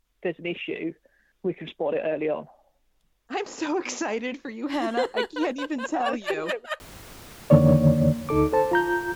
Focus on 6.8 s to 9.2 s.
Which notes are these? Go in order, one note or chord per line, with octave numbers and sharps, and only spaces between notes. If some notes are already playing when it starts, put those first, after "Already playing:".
F2 D3 D#3 A#3 C#5 D5
D2 D#4 A4 D6
A4 C5 A5
F4 A#5 G6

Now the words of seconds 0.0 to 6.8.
there's an issue, we can spot it early on. I'm so excited for you, Hannah. I can't even tell you.